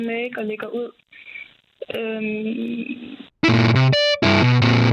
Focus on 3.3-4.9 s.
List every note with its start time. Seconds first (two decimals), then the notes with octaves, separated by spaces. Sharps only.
3.44 A#2 E4
3.75 C3
3.93 D5
4.23 G2 E4
4.42 B2
4.62 A#2 C4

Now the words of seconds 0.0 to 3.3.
med ikke, og lægger ud. Øhm,